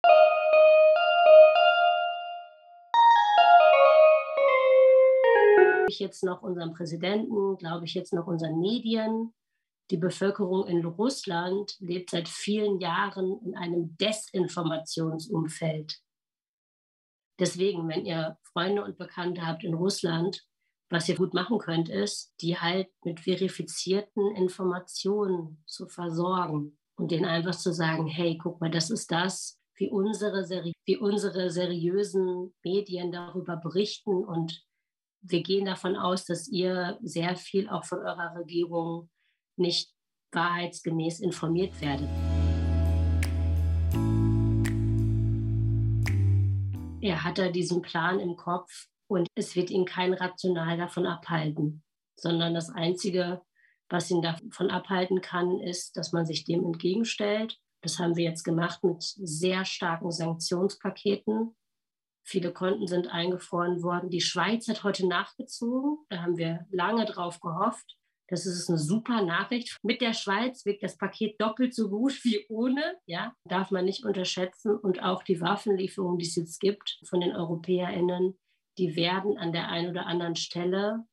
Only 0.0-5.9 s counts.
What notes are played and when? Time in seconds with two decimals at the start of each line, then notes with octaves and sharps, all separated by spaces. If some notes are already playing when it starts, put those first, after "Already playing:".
0.04 F5
0.09 D#5
0.53 D#5
0.96 F5
1.26 D#5
1.55 F5
2.94 A#5
3.11 A#5
3.16 G#5
3.38 F5
3.60 D#5
3.73 C#5
3.85 D#5
4.37 C#5
4.48 C5
5.24 A#4
5.35 G#4
5.58 F#4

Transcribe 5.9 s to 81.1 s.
ich jetzt noch unserem Präsidenten, glaube ich jetzt noch unseren Medien. Die Bevölkerung in Russland lebt seit vielen Jahren in einem Desinformationsumfeld. Deswegen, wenn ihr Freunde und Bekannte habt in Russland, Was ihr gut machen könnt, ist, die halt mit verifizierten Informationen zu versorgen und denen einfach zu sagen, hey, guck mal, das ist das, wie unsere, wie unsere seriösen Medien darüber berichten. Und wir gehen davon aus, dass ihr sehr viel auch von eurer Regierung nicht wahrheitsgemäß informiert werdet. Er hat da diesen Plan im Kopf und es wird ihn kein Rational davon abhalten, sondern das Einzige, was ihn davon abhalten kann, ist, dass man sich dem entgegenstellt. Das haben wir jetzt gemacht mit sehr starken Sanktionspaketen. Viele Konten sind eingefroren worden. Die Schweiz hat heute nachgezogen. Da haben wir lange drauf gehofft. Das ist eine super Nachricht. Mit der Schweiz wirkt das Paket doppelt so gut wie ohne. Ja, darf man nicht unterschätzen. Und auch die Waffenlieferungen, die es jetzt gibt von den EuropäerInnen, die werden an der einen oder anderen Stelle